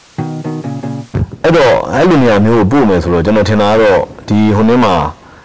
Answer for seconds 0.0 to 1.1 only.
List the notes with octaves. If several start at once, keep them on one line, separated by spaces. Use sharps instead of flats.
B2 D#3
B2 D#3
A#2 C#3
A#2 C#3